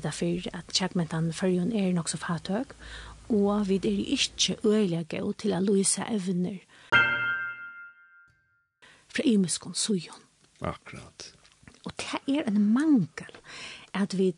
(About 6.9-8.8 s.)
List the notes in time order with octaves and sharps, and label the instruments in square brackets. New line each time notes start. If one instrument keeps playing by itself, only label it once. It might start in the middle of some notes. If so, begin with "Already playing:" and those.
[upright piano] F6 G6 C7 E7 G7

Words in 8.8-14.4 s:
fra imeskon sujon. Akkurat. Og det er en mangel at vi,